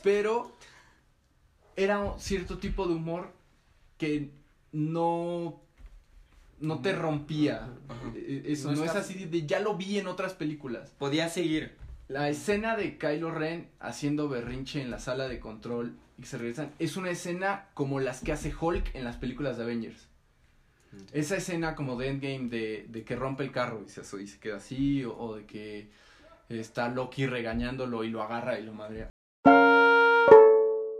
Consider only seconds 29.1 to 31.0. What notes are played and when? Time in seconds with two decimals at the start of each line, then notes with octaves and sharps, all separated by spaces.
29.46 C#4 A#4 F5
30.28 A4 C#5